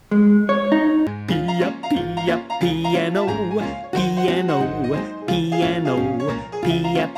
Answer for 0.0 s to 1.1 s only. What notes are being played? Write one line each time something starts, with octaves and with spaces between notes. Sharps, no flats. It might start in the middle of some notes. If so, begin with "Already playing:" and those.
G#3
C#5
D#4